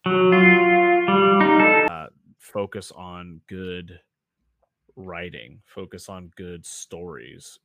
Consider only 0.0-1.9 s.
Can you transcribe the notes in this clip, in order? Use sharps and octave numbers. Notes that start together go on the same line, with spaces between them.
F#3
F4
G3
D#4
A4